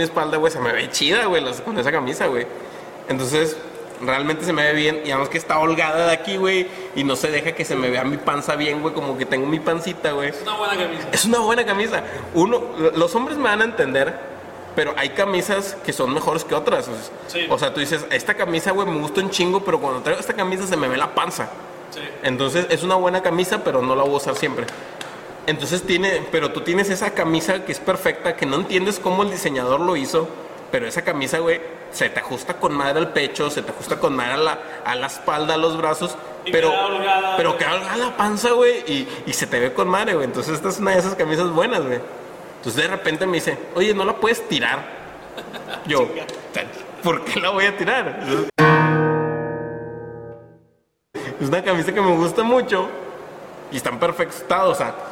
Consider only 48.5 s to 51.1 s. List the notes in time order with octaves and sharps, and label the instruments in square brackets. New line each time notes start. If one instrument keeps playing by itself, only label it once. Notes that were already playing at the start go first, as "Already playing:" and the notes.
[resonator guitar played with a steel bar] E2 A#2 D#3 E3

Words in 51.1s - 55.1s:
Es una camisa que me gusta mucho y está en perfecto estado, o sea,